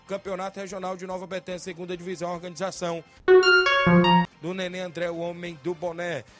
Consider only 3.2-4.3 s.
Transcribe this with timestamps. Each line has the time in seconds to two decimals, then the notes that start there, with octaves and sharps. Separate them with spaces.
3.28 F#4
3.43 F6
3.66 C#5
3.87 F3
4.04 A#5